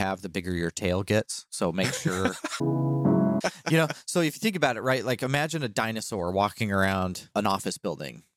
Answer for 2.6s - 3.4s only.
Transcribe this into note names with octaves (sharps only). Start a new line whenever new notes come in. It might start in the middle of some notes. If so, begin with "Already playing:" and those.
Already playing: C#3 E3 B3 D#4
G#2 F#3 C#4 E4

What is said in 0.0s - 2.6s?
have, the bigger your tail gets. So make sure,